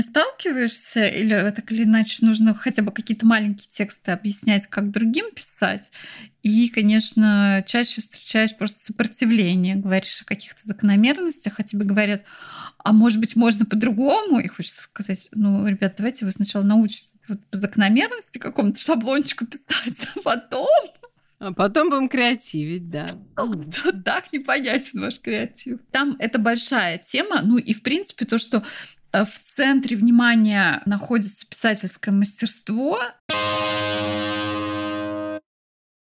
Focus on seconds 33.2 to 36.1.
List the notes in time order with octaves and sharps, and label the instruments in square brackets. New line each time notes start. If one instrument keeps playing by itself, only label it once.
[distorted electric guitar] D#4 C5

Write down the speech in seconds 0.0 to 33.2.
сталкиваешься, или так или иначе нужно хотя бы какие-то маленькие тексты объяснять, как другим писать. И, конечно, чаще встречаешь просто сопротивление, говоришь о каких-то закономерностях, а тебе говорят, а может быть, можно по-другому? И хочется сказать, ну, ребят, давайте вы сначала научитесь вот по закономерности какому-то шаблончику писать, а потом... А потом будем креативить, да. Так непонятен ваш креатив. Там это большая тема. Ну и, в принципе, то, что э, в центре внимания находится писательское мастерство,